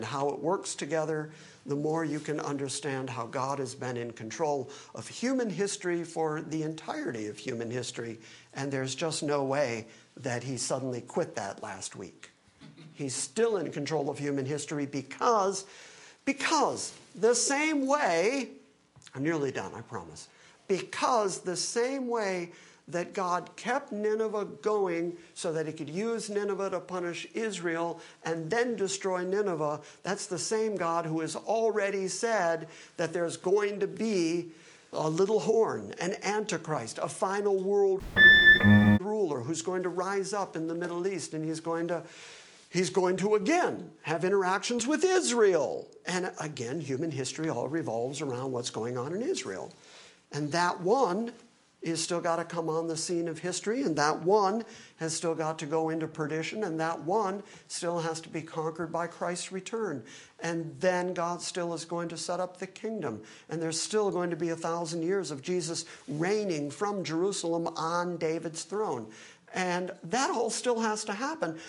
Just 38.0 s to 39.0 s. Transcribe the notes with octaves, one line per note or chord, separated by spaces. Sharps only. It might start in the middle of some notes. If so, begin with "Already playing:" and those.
A6
G#2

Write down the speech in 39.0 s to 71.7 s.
ruler who's going to rise up in the Middle East and he's going to he's going to again have interactions with Israel. And again, human history all revolves around what's going on in Israel. And that one is still got to come on the scene of history, and that one has still got to go into perdition, and that one still has to be conquered by Christ's return. And then God still is going to set up the kingdom, and there's still going to be a thousand years of Jesus reigning from Jerusalem on David's throne. And that all still has to happen,